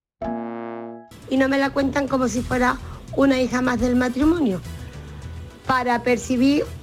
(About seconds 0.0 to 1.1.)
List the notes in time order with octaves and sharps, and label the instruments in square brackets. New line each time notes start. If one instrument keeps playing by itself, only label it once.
[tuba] A#2 [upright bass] A#3 C4 [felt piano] E5 G#5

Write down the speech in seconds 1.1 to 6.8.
y no me la cuentan como si fuera una hija más del matrimonio. Para percibir